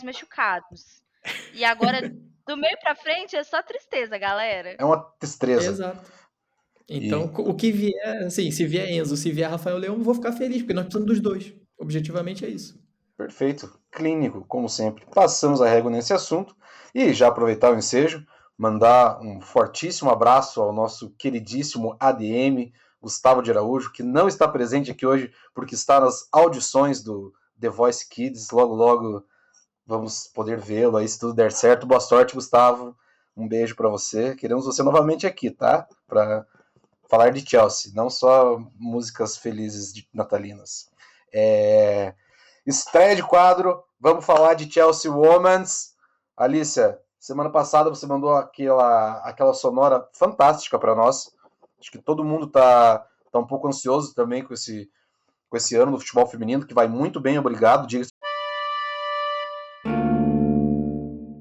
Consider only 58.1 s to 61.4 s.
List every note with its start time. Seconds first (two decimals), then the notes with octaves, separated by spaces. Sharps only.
58.24 D5 B5
59.85 D2 A3 A#3 F4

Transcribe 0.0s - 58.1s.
machucados. E agora, do meio pra frente, é só tristeza, galera. É uma destreza. Exato. Então, o que vier, assim, se vier Enzo, se vier Rafael Leão, eu vou ficar feliz, porque nós precisamos dos dois. Objetivamente é isso. Perfeito. Clínico, como sempre. Passamos a régua nesse assunto. E já aproveitar o ensejo, mandar um fortíssimo abraço ao nosso queridíssimo ADM, Gustavo de Araújo, que não está presente aqui hoje porque está nas audições do The Voice Kids. Logo, logo vamos poder vê-lo aí se tudo der certo. Boa sorte, Gustavo. Um beijo para você. Queremos você novamente aqui, tá? Para falar de Chelsea, não só músicas felizes de natalinas. É... Estreia de quadro, vamos falar de Chelsea Womans. Alicia, Semana passada você mandou aquela, aquela sonora fantástica para nós. Acho que todo mundo tá, tá um pouco ansioso também com esse, com esse ano do futebol feminino, que vai muito bem, obrigado, diga-se